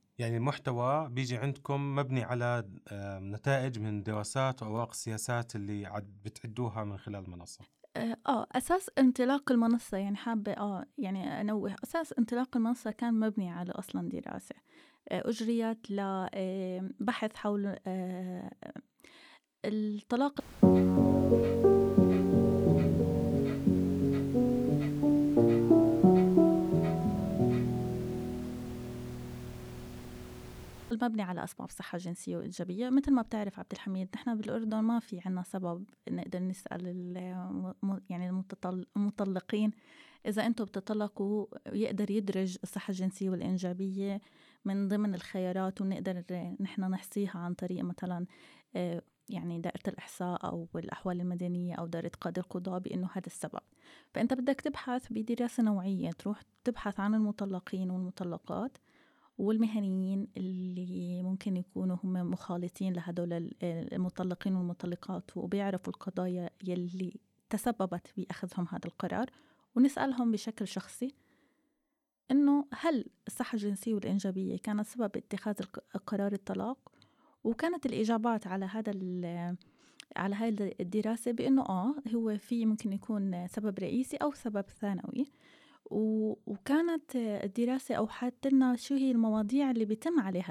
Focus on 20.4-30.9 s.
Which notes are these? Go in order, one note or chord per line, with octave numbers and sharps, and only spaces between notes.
F#2
F#1
A#3
G4
F#2
F#1
E2
A#3
C#3
F#2
C#3
B3
D3
D4
A#2
E4
F#3
E4
E2
E1
B2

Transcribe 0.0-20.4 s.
يعني المحتوى بيجي عندكم مبني على نتائج من دراسات وأوراق السياسات اللي عد بتعدوها من خلال المنصة. آه, آه، أساس انطلاق المنصة يعني حابة آه يعني أنوه أساس انطلاق المنصة كان مبني على أصلا دراسة. آه، أجريت لبحث حول الطلاق